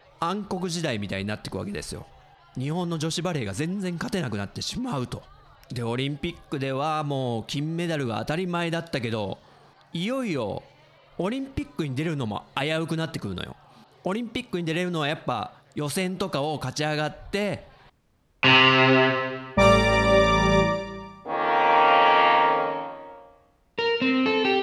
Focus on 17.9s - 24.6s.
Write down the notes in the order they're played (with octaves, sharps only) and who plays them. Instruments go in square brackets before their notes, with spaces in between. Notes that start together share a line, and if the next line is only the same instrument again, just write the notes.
[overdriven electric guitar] C3
[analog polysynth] A1 G3 D5 A#5 D6
[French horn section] F2 D#3 A#3 C#4
[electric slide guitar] A#4
C4
A4
G4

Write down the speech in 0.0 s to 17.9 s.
暗黒時代みたいになっていくわけですよ。日本の女子バレーが全然勝てなくなってしまうと。でオリンピックではもう金メダルが当たり前だったけどいよいよオリンピックに出るのも危うくなってくるのよ。オリンピックに出れるのはやっぱ予選とかを勝ち上がって